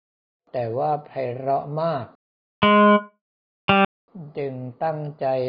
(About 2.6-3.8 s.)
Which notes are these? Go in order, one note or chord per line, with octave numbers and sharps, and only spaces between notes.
G#3
G3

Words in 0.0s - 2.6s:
แต่ว่าไพเราะมาก